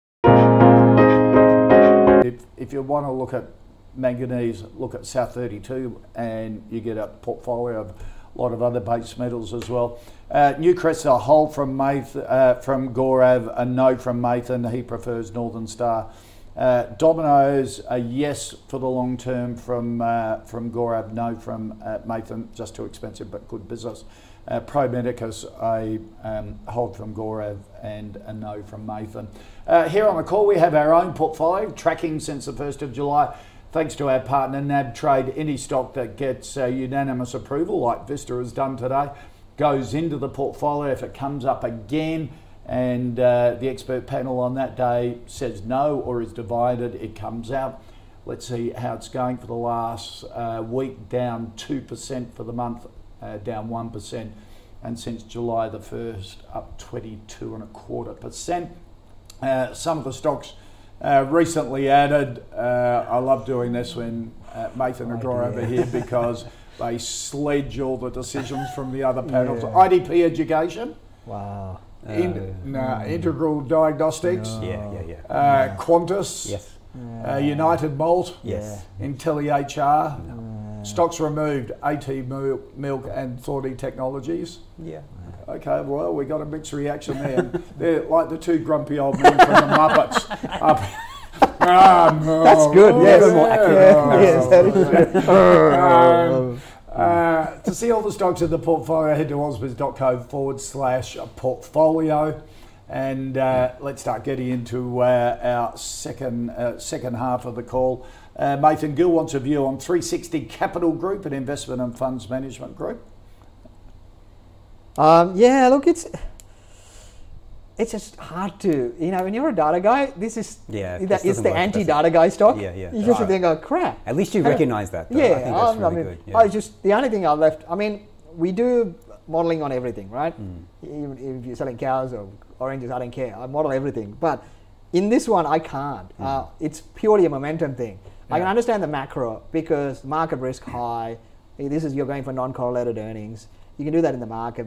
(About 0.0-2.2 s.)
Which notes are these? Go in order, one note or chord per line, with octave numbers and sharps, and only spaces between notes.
A#2 G#3 C4 F4 A#4
A#2 G#3 C4 F4 A#4
C4 D#4 G#4 C5 D#5
C4 D#4 G#4 C5 D#5
G#3 C#4 F#4 C5 D#5
G#3 C#4 F#4 C5